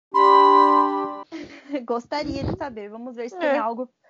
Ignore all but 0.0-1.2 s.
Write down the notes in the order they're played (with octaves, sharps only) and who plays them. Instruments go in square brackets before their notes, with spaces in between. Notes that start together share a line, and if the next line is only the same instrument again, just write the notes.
[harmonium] D4 G4 [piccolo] B5 [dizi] C6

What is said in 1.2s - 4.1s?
Gostaria de saber. Vamos ver se é. tem algo